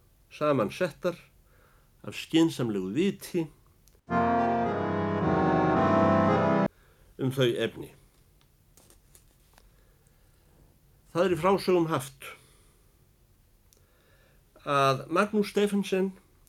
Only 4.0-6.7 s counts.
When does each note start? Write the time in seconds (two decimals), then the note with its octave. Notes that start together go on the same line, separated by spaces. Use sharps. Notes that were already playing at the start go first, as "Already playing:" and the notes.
4.10 F2 C3 F3 A#3 F4
4.37 G4
4.64 G2 E3 G#3 G#4
5.19 E2 C3 D#3 F#3
5.74 G2 E3 A3 C4
6.27 C3 E3 G3 G#4